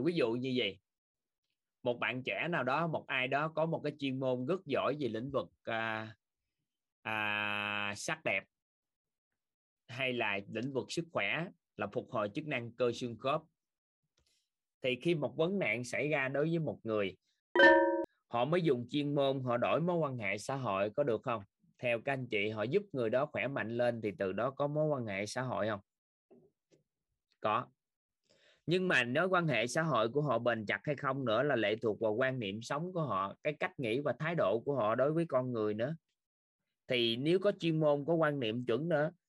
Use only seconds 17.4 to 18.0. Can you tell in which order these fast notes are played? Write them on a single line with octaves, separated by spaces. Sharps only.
F4 C#5 E4 D#5